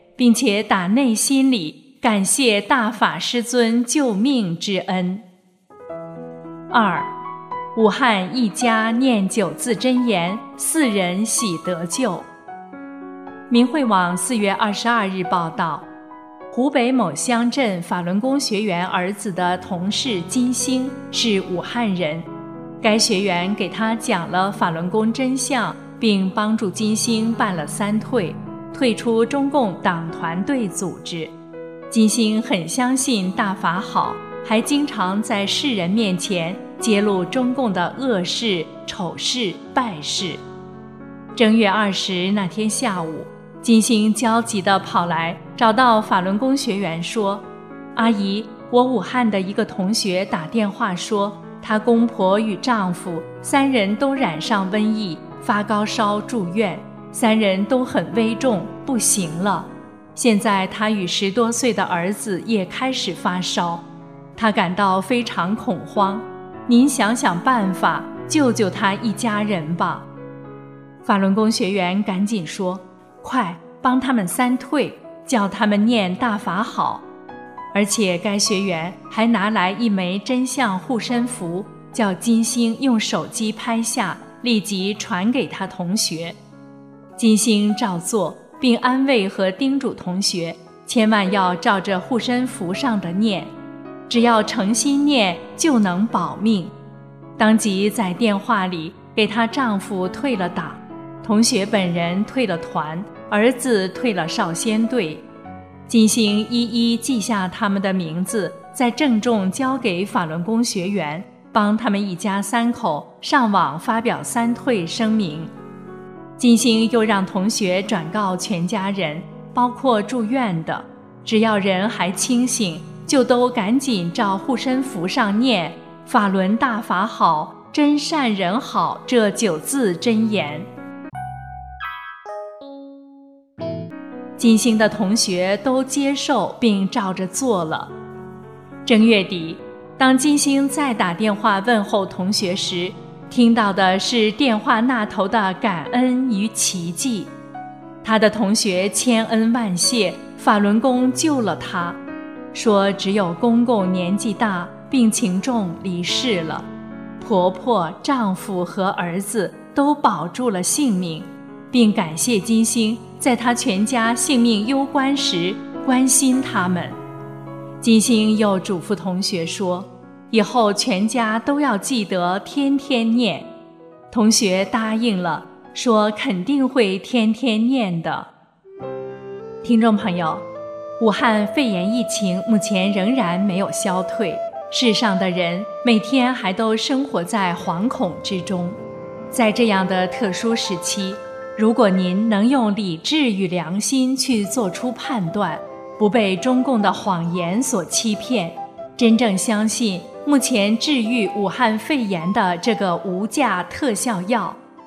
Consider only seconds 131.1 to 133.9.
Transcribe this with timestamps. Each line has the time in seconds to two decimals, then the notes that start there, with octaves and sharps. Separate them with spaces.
131.13 C2 F#5 G5
131.80 B5 C#6 D#6 E6 G6 G#6
132.26 G#4 D#5
132.61 C#4
133.58 G#2 B2 E3 A3 E4